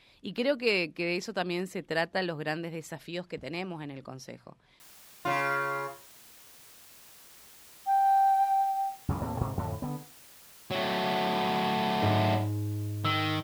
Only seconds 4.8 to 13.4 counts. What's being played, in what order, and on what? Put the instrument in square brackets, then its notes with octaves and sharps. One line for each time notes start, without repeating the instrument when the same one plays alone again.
[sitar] C#3 F4
[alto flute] G5
[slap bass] C#2 F#2 C#3 E3
D#2 A2 A#3 C4
G#2 C3
F2 A2 D3
D3 B3
[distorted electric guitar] F#3 A3
[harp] G#2
[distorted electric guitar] D#3 [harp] E6